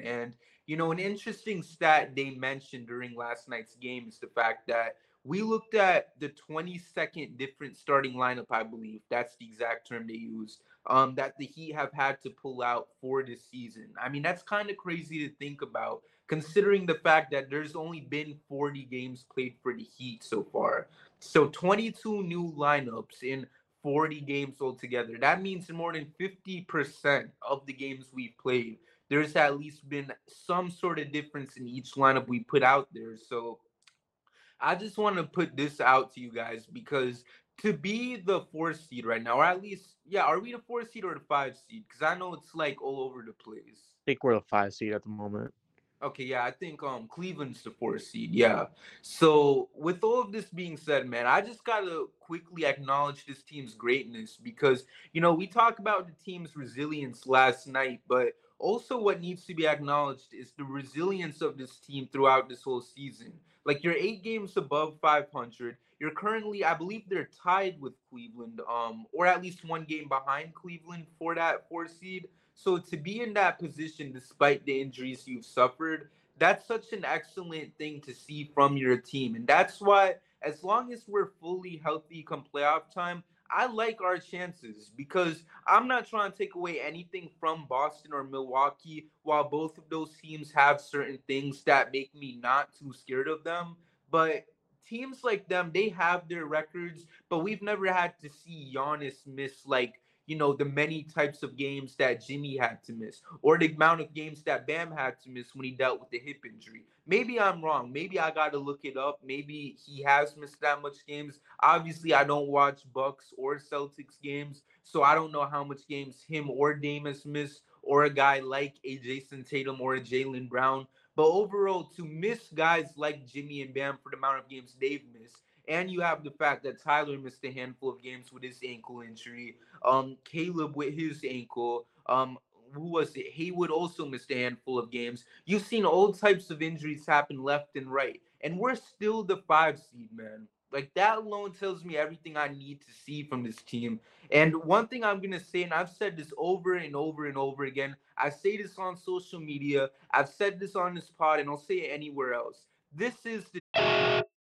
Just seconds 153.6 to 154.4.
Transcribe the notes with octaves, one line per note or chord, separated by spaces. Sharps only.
F#4 G#4 D#5 E5